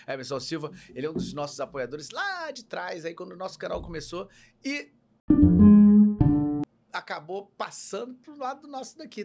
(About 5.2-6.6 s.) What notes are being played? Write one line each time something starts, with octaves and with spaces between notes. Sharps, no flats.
D4
F2
G#3
D3